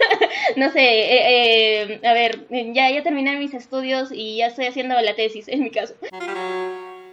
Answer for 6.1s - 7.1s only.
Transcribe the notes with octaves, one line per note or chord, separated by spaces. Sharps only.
F#3
F4
G3
F#3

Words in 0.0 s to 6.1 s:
no sé, eh, eh, a ver, ya, ya terminé mis estudios y ya estoy haciendo la tesis, en mi caso.